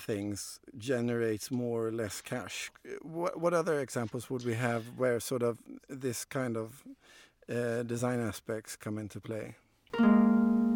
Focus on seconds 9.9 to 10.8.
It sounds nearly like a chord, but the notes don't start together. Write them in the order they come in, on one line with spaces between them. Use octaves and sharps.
A#4 A#3 G#3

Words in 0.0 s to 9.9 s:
things generates more or less cash. What, what other examples would we have where sort of this kind of uh, design aspects come into play?